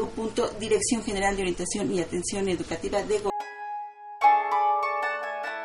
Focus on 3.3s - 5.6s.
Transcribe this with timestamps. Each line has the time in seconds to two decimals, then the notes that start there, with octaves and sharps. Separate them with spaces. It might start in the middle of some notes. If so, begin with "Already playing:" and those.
Already playing: G#4
3.40 G#5 B5
4.21 A3 D4 G#4 A5 C#6
4.51 B5 D6
4.83 A5 C#6
5.02 F#5 A5
5.23 E5 G#5
5.43 A3 C#4 E4 F#5 A5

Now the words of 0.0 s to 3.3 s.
general de orientación